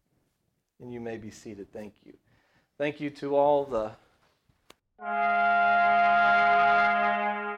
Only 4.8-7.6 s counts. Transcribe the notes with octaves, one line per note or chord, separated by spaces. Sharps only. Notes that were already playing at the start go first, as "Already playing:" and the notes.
G#3 F5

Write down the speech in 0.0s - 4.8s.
And you may be seated. Thank you. Thank you to all the